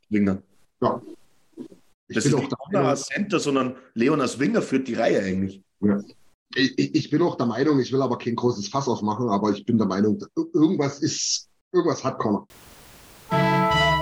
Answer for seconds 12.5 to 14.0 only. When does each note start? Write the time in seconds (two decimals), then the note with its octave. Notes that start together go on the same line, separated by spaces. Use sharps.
13.32 C#3 F#3 E4 A4 E5
13.70 C#2 D#3 B5